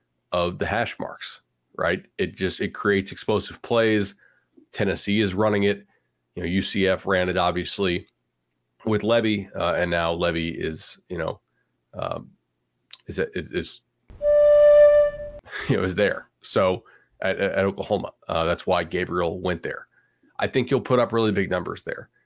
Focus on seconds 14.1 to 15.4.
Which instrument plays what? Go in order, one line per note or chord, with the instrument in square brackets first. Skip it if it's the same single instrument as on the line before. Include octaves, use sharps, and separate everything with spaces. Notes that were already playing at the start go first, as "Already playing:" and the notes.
[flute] D5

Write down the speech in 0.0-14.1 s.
of the hash marks, right? It just it creates explosive plays. Tennessee is running it. You know, UCF ran it obviously with Lebby, uh, and now Lebby is you know um, is is